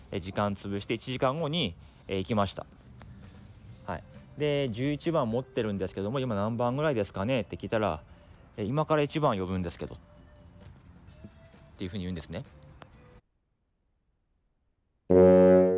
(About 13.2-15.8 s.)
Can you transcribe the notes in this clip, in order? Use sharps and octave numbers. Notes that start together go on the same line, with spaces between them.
F#2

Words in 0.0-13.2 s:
時間潰して1時間後に、え行きました。はい。で11番持ってるんですけども今何番ぐらいですかねって聞いたら 今から1番呼ぶんですけど。っていうふうに言うんですね。